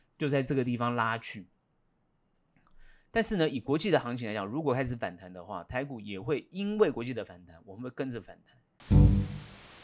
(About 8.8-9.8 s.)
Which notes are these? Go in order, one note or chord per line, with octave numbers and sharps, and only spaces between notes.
A1 G2 D3